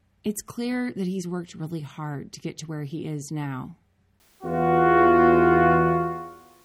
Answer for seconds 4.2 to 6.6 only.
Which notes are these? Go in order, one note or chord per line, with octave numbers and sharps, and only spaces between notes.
E2 F4 F#4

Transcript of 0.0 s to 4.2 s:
it's clear that he's worked really hard to get to where he is now.